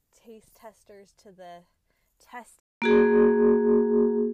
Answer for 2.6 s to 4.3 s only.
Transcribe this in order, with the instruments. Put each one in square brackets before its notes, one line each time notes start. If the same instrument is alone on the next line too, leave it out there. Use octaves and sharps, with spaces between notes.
[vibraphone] A#3 F#4 G#4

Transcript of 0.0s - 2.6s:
taste testers to the test